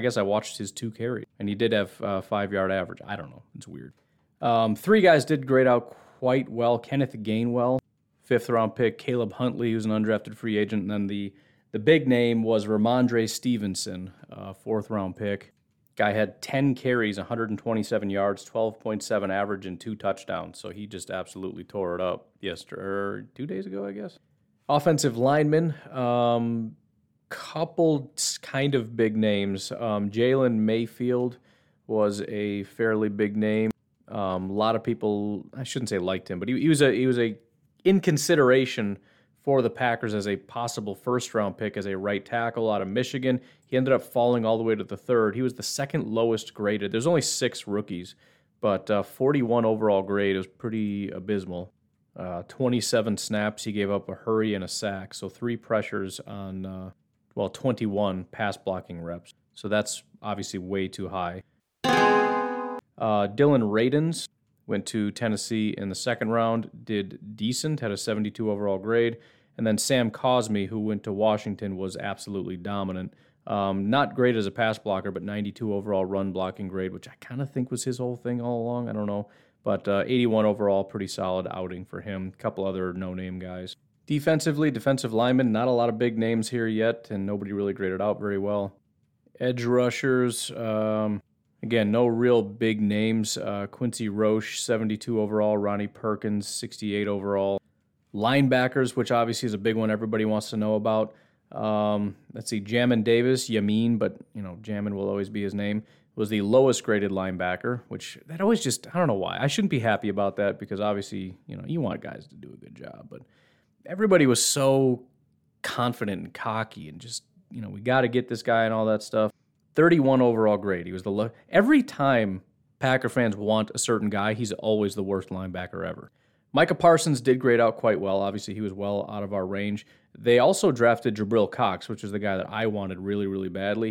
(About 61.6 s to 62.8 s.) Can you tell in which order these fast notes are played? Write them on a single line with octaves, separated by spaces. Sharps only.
C4 B3 G#4 G#3